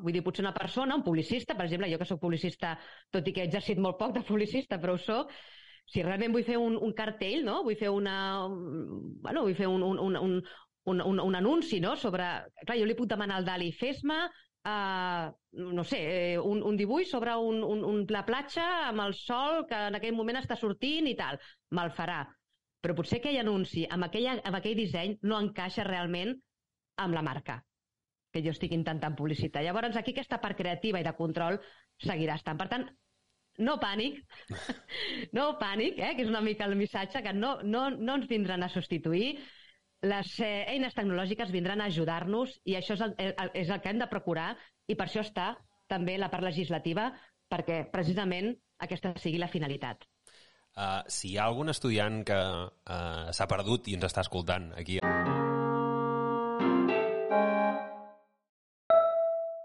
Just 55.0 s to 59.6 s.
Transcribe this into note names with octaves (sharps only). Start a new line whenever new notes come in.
F2 G4 G#4 D#5
C#3 A#3
G3 C4 F4
G4 A4 E5
G#3 C#4 G5
E5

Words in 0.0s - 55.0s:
Vull dir, potser una persona, un publicista, per exemple, jo que sóc publicista, tot i que he exercit molt poc de publicista, però ho soc, si realment vull fer un, un cartell, no? Vull fer una... Bueno, vull fer un, un, un, un, un, un anunci no? sobre... Clar, jo li puc demanar al Dali, fes-me Uh, no sé, eh, un, un dibuix sobre un, un, un, la platja amb el sol que en aquell moment està sortint i tal. Me'l farà. Però potser aquell anunci, amb, aquella, amb aquell disseny, no encaixa realment amb la marca que jo estic intentant publicitar. Llavors, aquí aquesta part creativa i de control seguirà estant. Per tant, no pànic, no pànic, eh, que és una mica el missatge, que no, no, no ens vindran a substituir, les eh, eines tecnològiques vindran a ajudar-nos i això és el, el, és el que hem de procurar i per això està també la part legislativa perquè precisament aquesta sigui la finalitat. Uh, si hi ha algun estudiant que uh, s'ha perdut i ens està escoltant aquí